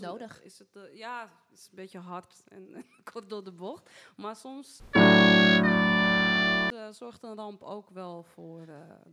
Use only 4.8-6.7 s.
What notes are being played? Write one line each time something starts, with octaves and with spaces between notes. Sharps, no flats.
A2 F#3 A3 D4 C#5
D5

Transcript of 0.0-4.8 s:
nodig. Is het, eh, ja, het is een beetje hard en kort door de bocht. Maar soms